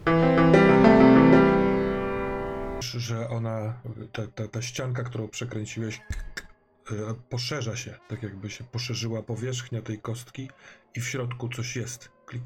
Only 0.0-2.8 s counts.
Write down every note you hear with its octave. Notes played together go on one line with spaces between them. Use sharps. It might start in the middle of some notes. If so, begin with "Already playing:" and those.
E3
C4
E3
G3
C3
A3
C3
E3
G3